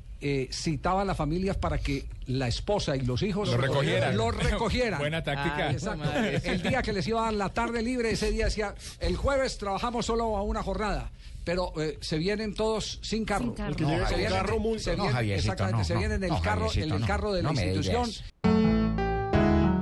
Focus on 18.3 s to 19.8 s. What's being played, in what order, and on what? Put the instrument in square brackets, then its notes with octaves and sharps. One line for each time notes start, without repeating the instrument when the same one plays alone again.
[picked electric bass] F#1 F#3 [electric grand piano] A3
[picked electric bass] A1 E3
[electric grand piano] G4
[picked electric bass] E1 D#2 D3 [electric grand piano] G#3 E4 F#4
[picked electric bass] F#3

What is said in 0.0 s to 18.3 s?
eh, citaba a las familias para que la esposa y los hijos Lo recogieran. lo recogieran. Buena táctica. Ah, exacto. El día que les iba a dar la tarde libre, ese día decía, el jueves trabajamos solo a una jornada. Pero eh, se vienen todos sin carro. Sin carro. El que llega se vienen- carro multa. se No, vienen- Javiercito, exactamente, no, se no. vienen en el carro, Javiercito, el carro de la institución